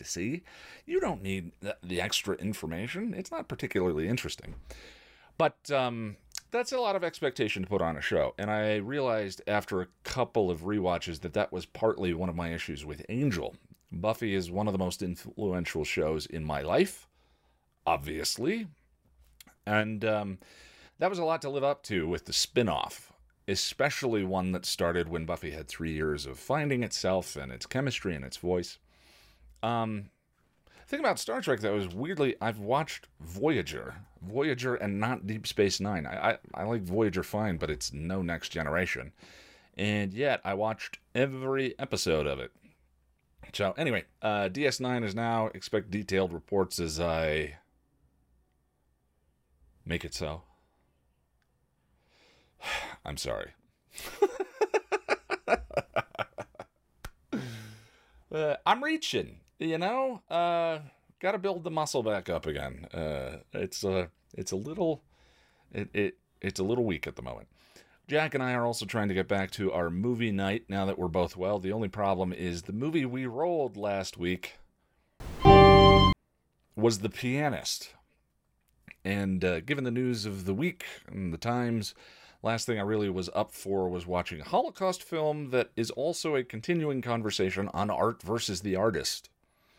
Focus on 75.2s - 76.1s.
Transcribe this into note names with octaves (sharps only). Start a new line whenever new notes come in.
F#1 D2 D#3 G4 D5 C6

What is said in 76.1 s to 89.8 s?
was The Pianist. And uh, given the news of the week and the times, last thing I really was up for was watching a Holocaust film that is also a continuing conversation on art versus the artist.